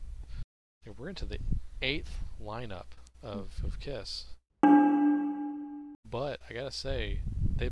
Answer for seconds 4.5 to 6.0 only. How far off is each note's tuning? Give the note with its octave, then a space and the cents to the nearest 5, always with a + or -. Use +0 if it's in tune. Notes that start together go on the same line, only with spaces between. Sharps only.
D4 -5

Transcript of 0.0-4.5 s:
We're into the eighth lineup of, of Kiss.